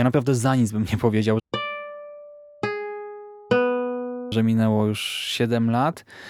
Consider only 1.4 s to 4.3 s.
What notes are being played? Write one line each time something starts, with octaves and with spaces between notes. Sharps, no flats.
D5
G#4
B3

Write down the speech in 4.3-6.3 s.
że minęło już 7 lat.